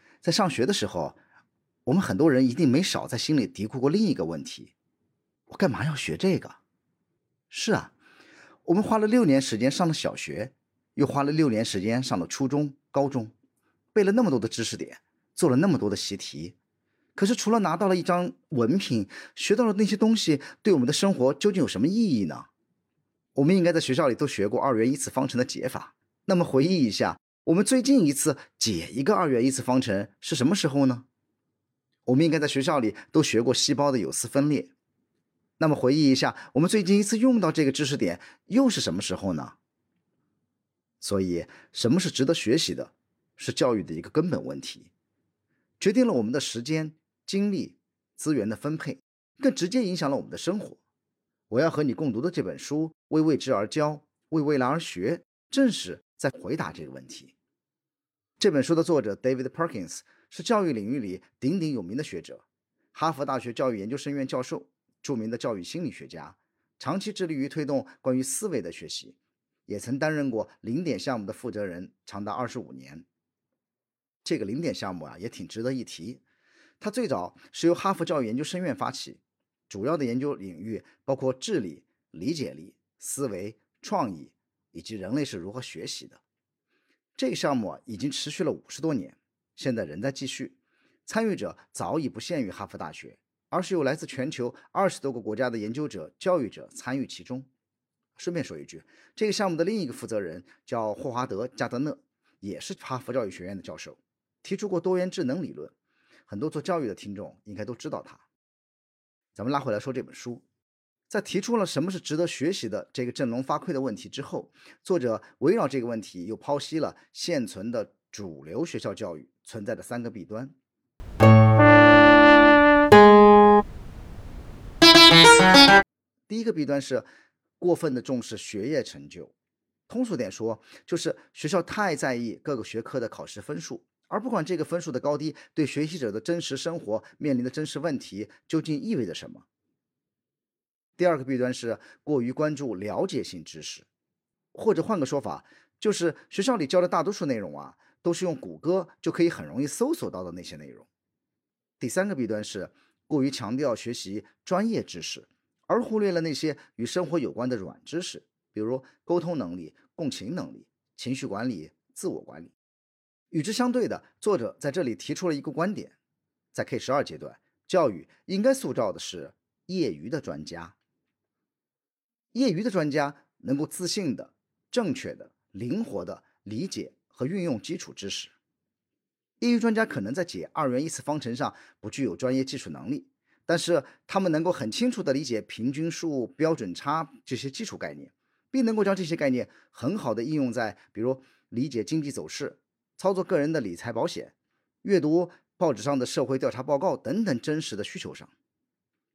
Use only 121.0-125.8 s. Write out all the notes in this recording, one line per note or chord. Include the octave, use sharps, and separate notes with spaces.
A2 C#5
D4
G#3 G#4
E4
E4
E3
A#4
F#3
C#4
G3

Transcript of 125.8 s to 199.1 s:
第一个弊端是。过分的重视学业成就，通俗点说，就是学校太在意各个学科的考试分数，而不管这个分数的高低对学习者的真实生活面临的真实问题究竟意味着什么。第二个弊端是过于关注了解性知识，或者换个说法，就是学校里教的大多数内容啊，都是用谷歌就可以很容易搜索到的那些内容。第三个弊端是过于强调学习专业知识。而忽略了那些与生活有关的软知识，比如沟通能力、共情能力、情绪管理、自我管理。与之相对的，作者在这里提出了一个观点：在 K 十二阶段，教育应该塑造的是 业余的专家。业余的专家能够自信的、正确的、灵活的理解和运用基础知识。业余专家可能在解二元一次方程上不具有专业技术能力。但是他们能够很清楚地理解平均数、标准差这些基础概念，并能够将这些概念很好地应用在，比如理解经济走势、操作个人的理财保险、阅读报纸上的社会调查报告等等真实的需求上。